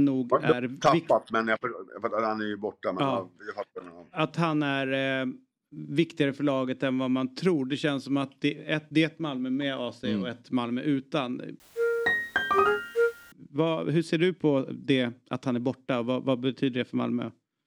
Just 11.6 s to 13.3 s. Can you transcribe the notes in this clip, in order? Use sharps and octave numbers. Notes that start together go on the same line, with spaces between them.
A#4
A#6
G6
D6
G4 D#6
G#4 F6
A#4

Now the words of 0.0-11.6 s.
nog är Tappat, men jag, jag, han är ju borta. Men Ja. jag, jag fattar. men- att han är eh, viktigare för laget än vad man tror. Det känns som att det, ett, det är ett Malmö med AC Mm. och ett Malmö utan.